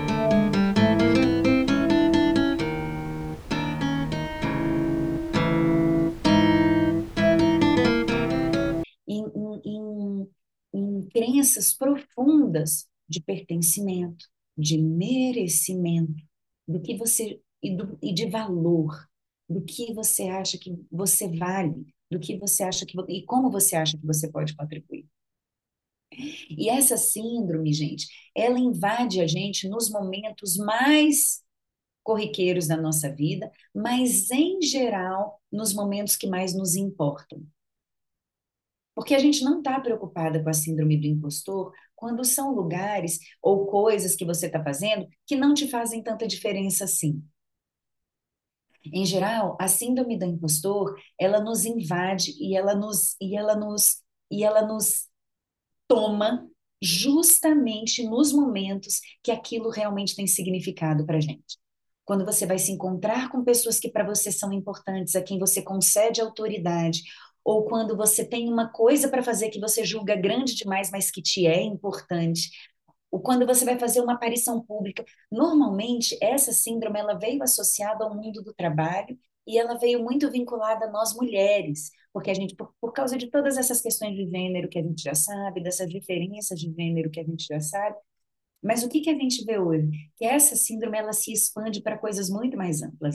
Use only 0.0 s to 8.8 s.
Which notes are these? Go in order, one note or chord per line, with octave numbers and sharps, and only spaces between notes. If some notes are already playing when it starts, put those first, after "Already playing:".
Already playing: D#2 D3
A3
G#3
G3
G#2 E3 A3
A#3
C4
B3
C4
G#2 E3 C#4
D4
D4
C#4
D#2 D#3
D#2 D#3 D4
C#4
D#4
D2 C#3 E3
D2 C#3 E3
G#2 E3 D#4
G#2 E3 E4
D#4
D4
B3
A#3
D2 C3 E3 A#3
C4
C#4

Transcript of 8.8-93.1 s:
em, em, em, em crenças profundas de pertencimento, de merecimento, do que você e, do, e de valor, do que você acha que você vale, do que você acha que e como você acha que você pode contribuir. E essa síndrome, gente, ela invade a gente nos momentos mais corriqueiros da nossa vida, mas em geral nos momentos que mais nos importam. Porque a gente não está preocupada com a síndrome do impostor quando são lugares ou coisas que você está fazendo que não te fazem tanta diferença assim. Em geral, a síndrome do impostor, ela nos invade e ela nos e ela nos e ela nos toma justamente nos momentos que aquilo realmente tem significado para gente. Quando você vai se encontrar com pessoas que para você são importantes, a quem você concede autoridade, ou quando você tem uma coisa para fazer que você julga grande demais, mas que te é importante, ou quando você vai fazer uma aparição pública. Normalmente, essa síndrome ela veio associada ao mundo do trabalho e ela veio muito vinculada a nós mulheres, porque a gente, por, por, causa de todas essas questões de gênero que a gente já sabe, dessas diferenças de gênero que a gente já sabe, mas o que, que a gente vê hoje? Que essa síndrome ela se expande para coisas muito mais amplas.